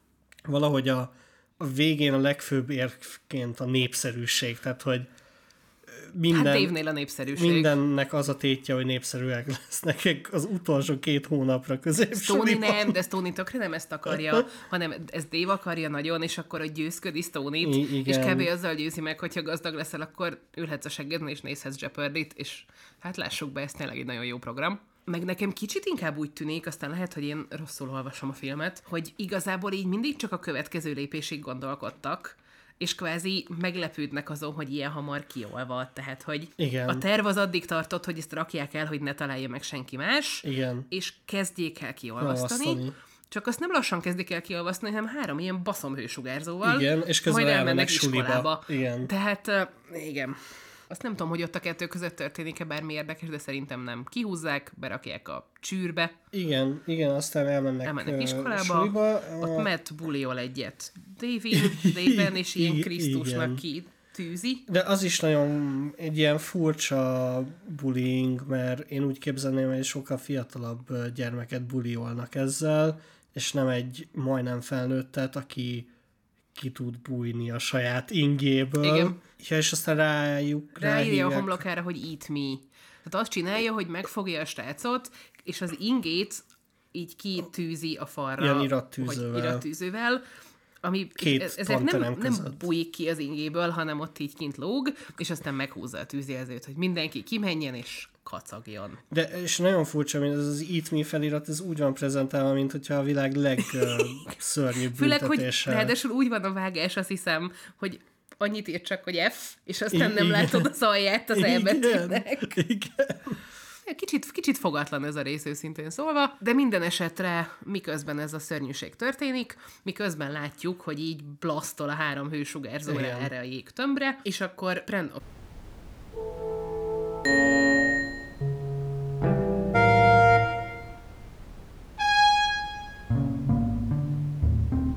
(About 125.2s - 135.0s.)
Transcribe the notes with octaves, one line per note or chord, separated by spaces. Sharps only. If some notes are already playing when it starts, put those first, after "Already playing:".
E3 A4
A#2 C#3 A#6
C#3
B1 E3 G3
A2 A#4 F5
G#5
A#2 C#3
G#1 A#3 B3
D3
D#2 A2
D#1 C4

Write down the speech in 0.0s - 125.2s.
valahogy a, a végén a legfőbb érvként a népszerűség, tehát hogy minden, hát Dave-nél a népszerűség. mindennek az a tétje, hogy népszerűek lesznek az utolsó két hónapra Stony középsuliban. nem, de Stony tökre nem ezt akarja, hanem ez Dave akarja nagyon, és akkor hogy győzködi Stoney-t, I- és kb. azzal győzi meg, hogyha gazdag leszel, akkor ülhetsz a seggedben, és nézhetsz jeopardy és hát lássuk be, ez tényleg egy nagyon jó program. Meg nekem kicsit inkább úgy tűnik, aztán lehet, hogy én rosszul olvasom a filmet, hogy igazából így mindig csak a következő lépésig gondolkodtak, és kvázi meglepődnek azon, hogy ilyen hamar kiolvad. Tehát, hogy Igen. a terv az addig tartott, hogy ezt rakják el, hogy ne találja meg senki más, Igen. és kezdjék el kiolvasztani. Olvasztani. Csak azt nem lassan kezdik el kiolvasztani, hanem három ilyen baszomhősugárzóval. Igen, és közben majd elmennek elmennek suliba. iskolába. Igen. Tehát, uh, igen. Azt nem tudom, hogy ott a kettő között történik-e bármi érdekes, de szerintem nem. Kihúzzák, berakják a csűrbe, Igen, igen, aztán elmennek, elmennek iskolába, suliba. ott A- Matt buliol egyet David, Daven, és ilyen. Krisztusnak kitűzi. De az is nagyon egy ilyen furcsa bullying, mert én úgy képzelném, hogy sokkal fiatalabb gyermeket buliolnak ezzel, és nem egy majdnem felnőttet, aki ki tud bújni a saját ingéből. Igen. Ja, és aztán rájuk Ráírja a homlokára, hogy eat me. Tehát azt csinálja, hogy megfogja a srácot, és az ingét így kitűzi a falra. Ilyen irattűzővel. Hogy irattűzővel, ami Két ez- ezért nem, nem között. bújik ki az ingéből, hanem ott így kint lóg, és aztán meghúzza a tűzjelzőt, hogy mindenki kimenjen és kacagjon. De és nagyon furcsa, mint ez az Eat Me felirat, ez úgy van prezentálva, mint hogyha a világ legszörnyűbb Főleg, hogy ráadásul úgy van a vágás, azt hiszem, hogy annyit ír csak, hogy F, és aztán I- nem igen. látod az alját az elbetűnek. Igen. Kicsit, kicsit fogatlan ez a rész őszintén szólva, de minden esetre miközben ez a szörnyűség történik, miközben látjuk, hogy így blasztol a három hősugárzóra erre a jégtömbre, és akkor Brendan